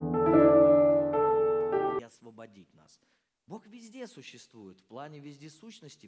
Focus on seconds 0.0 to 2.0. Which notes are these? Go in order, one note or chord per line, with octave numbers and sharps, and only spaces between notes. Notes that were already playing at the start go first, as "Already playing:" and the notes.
Already playing: E2 D3
A4
E4
D4
A4
G4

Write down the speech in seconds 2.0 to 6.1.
освободить нас. Бог везде существует. В плане вездесущности